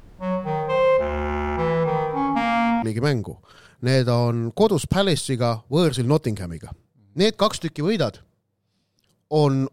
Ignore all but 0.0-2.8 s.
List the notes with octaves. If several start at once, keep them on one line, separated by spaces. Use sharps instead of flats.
F#3
D#3
C5
D2
E3
D#3
C#4
A#3